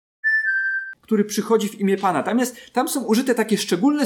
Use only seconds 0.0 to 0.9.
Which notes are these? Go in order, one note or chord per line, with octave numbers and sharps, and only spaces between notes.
A6
G6